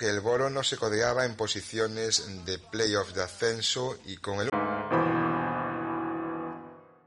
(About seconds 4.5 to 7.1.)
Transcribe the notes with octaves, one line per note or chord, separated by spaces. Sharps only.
D2 G#2 B4 F5
G1 D#2 B2 E3 C5 B5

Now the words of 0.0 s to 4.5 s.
Que el Boro no se codeaba en posiciones de playoff de ascenso y con el